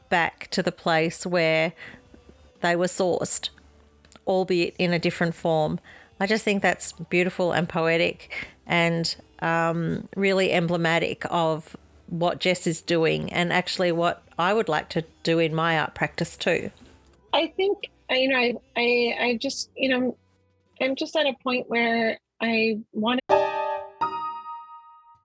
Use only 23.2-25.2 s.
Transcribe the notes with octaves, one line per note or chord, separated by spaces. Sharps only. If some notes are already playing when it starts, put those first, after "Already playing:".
G4 D5 D#5 G#5 A5
A#5 D#6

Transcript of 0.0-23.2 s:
back to the place where they were sourced, albeit in a different form. I just think that's beautiful and poetic and um, really emblematic of what Jes is doing and actually what I would like to do in my art practice too. I think you know I I I just you know I'm just at a point where I want